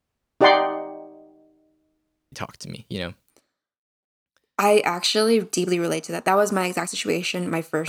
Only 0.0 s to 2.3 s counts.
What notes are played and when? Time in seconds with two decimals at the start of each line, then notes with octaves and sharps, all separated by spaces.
0.41 D#4 G4 D5 F#5 G5 C6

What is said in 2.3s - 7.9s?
talk to me. You know? I actually deeply relate to that. That was my exact situation my 1st